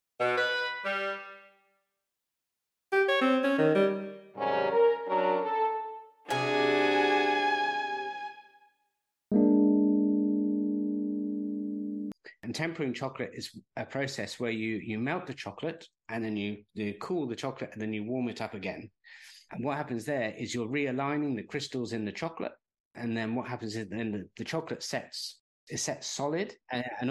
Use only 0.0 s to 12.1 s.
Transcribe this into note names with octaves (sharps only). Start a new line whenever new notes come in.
B2
B4
G3
G4
C#5
C4
C#4
D#3
G3
G#2 C3 D#3 F#3 G3 C#4
A#4
F#3 C#4 D4 A#4
A4
C3 D4 F#4 G#4 G#5
G#3 A#3 D4